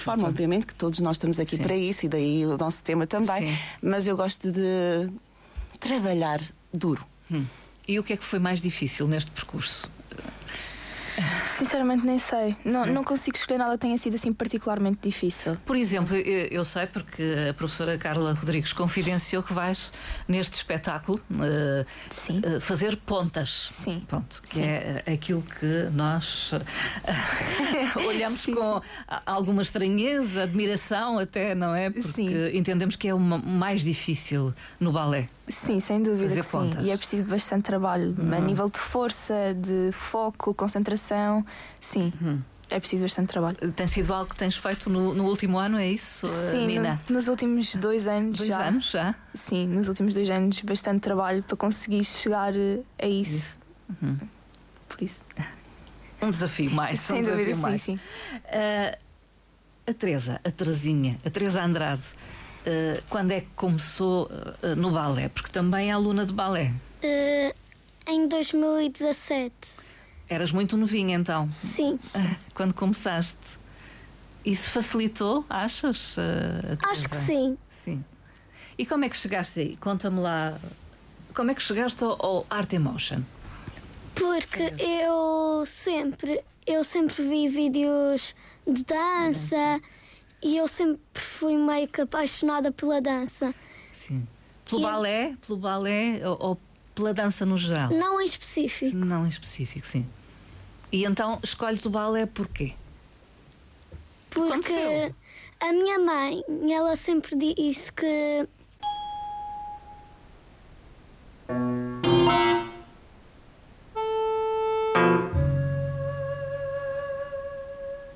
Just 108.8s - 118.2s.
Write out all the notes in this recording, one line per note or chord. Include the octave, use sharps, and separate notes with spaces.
G#5
B2
A1 C3 F4
F4 F5 A#5 C6 E6
A4
B2 F3
F#1 D#2 C#3 C#5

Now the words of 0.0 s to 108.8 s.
forma. Obviamente que todos nós estamos aqui Sim. para isso e daí o nosso tema também. Mas eu gosto de trabalhar duro. Hum. E o que é que foi mais difícil neste percurso? Sinceramente nem sei. Não, não consigo escolher nada que tenha sido assim particularmente difícil. Por exemplo, eu sei porque a professora Carla Rodrigues confidenciou que vais neste espetáculo uh, Sim. Uh, fazer pontas. Sim. Pronto, que Sim. é aquilo que nós uh, olhamos sim, com sim. alguma estranheza, admiração até, não é? Porque entendemos que é o mais difícil no balé. Sim, sem dúvida sim. E é preciso bastante trabalho a uhum. nível de força, de foco, concentração. Sim. Uhum. É preciso bastante trabalho. Tem sido algo que tens feito no, no último ano, é isso, Sim, Nina? No, nos últimos dois anos dois já. anos já? Sim, nos últimos dois anos, bastante trabalho para conseguir chegar a isso. Uhum. Por isso. Um desafio mais. Sem um dúvida, mais. sim, sim. Uh, a Teresa, a Terezinha, a Teresa Andrade uh, quando é que começou uh, no balé? Porque também é aluna de balé. Uh, em 2017. Eras muito novinha então? Sim. quando começaste. Isso facilitou, achas? Acho que sim. Sim. E como é que chegaste aí? Conta-me lá. Como é que chegaste ao, ao Art Emotion? Porque eu sempre, eu sempre vi vídeos de dança e eu sempre fui meio que apaixonada pela dança. Sim. Pelo e balé? Pelo balé ou, ou, pela dança no geral? Não em específico. Não em específico, sim. E então escolhes o balé porquê? Porque a minha mãe, ela sempre disse que